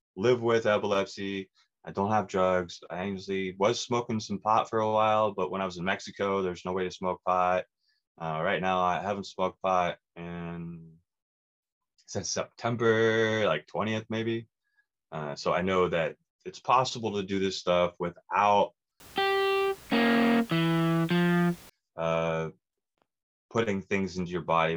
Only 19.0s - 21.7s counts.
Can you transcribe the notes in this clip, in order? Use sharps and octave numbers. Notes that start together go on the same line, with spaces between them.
G4
A#3 C#4
E3
F3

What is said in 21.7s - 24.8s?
uh, putting things into your body.